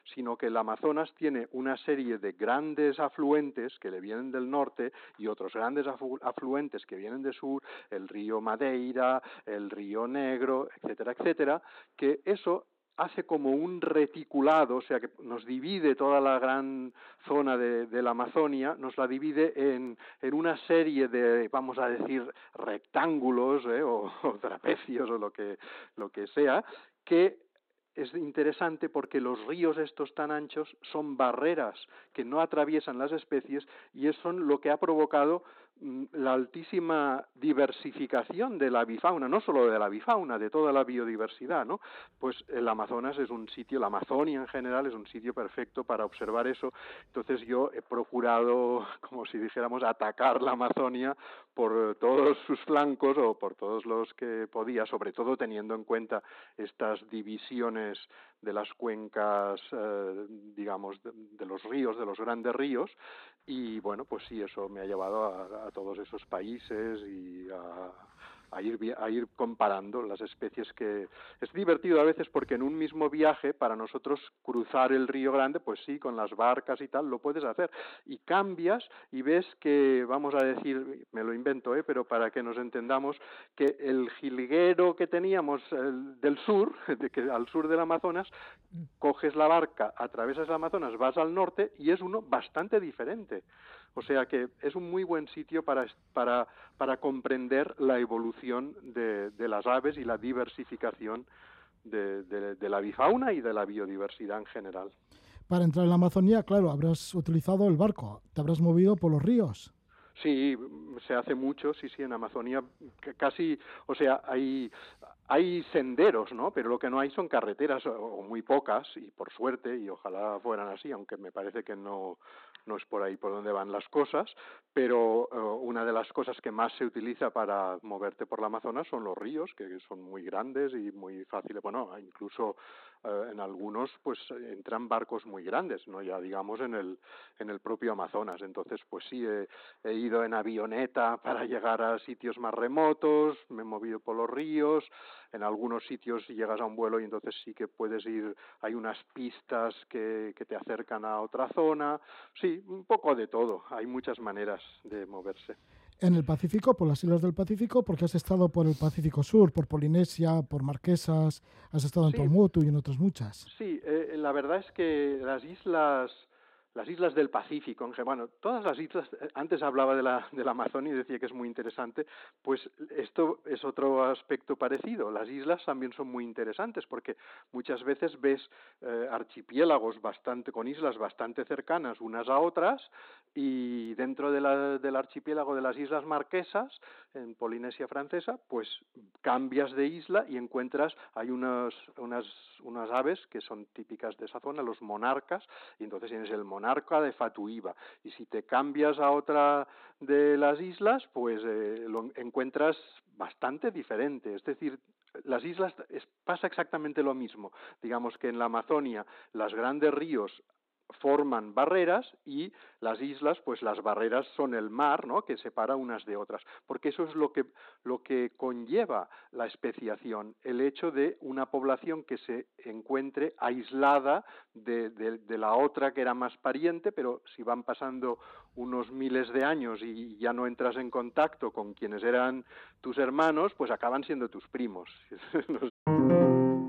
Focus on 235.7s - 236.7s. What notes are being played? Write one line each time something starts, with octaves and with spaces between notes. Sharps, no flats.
D#3
C3
F3
C3